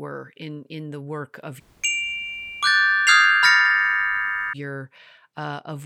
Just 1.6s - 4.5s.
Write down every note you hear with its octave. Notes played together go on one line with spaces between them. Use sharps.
D7 F7
D6 F#6 G6 A6
D#6 F6 G6 G#6 C7 F7
B5 F6 A6 A#6 C#7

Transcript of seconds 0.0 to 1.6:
were in in the work of